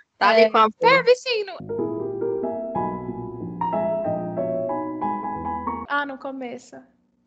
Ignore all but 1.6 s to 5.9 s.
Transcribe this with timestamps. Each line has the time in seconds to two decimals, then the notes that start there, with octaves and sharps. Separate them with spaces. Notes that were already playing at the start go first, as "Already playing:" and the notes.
Already playing: G#1
1.69 A#4
1.78 A#2 E4 G#4
2.00 G4
2.11 E4
2.21 G4 A#4
2.42 A#3 E5 G#5
2.75 B1 G#5 B5
3.08 A#2
3.40 A#1
3.61 A#5
3.73 G#3 E5 G#5
4.04 A#1 D#5 G5
4.37 B2 C#5 E5
4.69 D#4 G#5 B5
5.01 G#3 G#5 B5
5.23 G#5 B5
5.34 E2
5.45 G#5 B5
5.66 A#3 A#5 C#6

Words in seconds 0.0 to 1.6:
Tá ali é, com a. Teve sim, no...